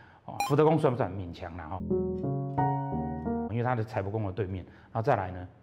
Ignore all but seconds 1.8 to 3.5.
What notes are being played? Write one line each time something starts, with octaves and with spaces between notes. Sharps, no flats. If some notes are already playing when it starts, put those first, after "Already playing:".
Already playing: E1
F#3
C#3
C#3 F#5 A#5
D#2
A#3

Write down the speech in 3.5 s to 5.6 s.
因为他的财帛宫的对面，然后再来呢，